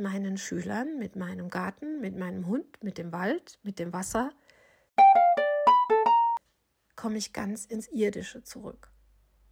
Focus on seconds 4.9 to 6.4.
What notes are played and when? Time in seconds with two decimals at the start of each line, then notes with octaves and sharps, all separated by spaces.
4.98 G5
5.15 F5
5.37 D5
5.67 B5
5.90 A4
6.06 A#5